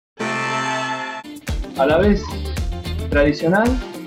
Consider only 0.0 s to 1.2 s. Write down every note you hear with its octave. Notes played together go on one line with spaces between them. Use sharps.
C3 A3 F4 D#5 E5 A5